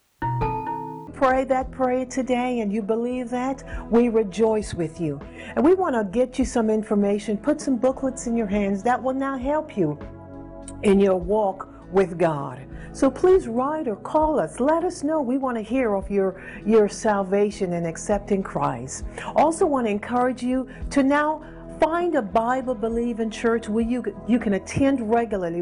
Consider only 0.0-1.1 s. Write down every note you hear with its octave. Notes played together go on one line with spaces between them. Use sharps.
B2 E4
D#3 C4 A4 A5
E4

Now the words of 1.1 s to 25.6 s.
pray that prayer today and you believe that, we rejoice with you. And we want to get you some information, put some booklets in your hands that will now help you in your walk with God. So please write or call us. Let us know. We want to hear of your, your salvation and accepting Christ. Also want to encourage you to now Find a Bible believing church where you, you can attend regularly,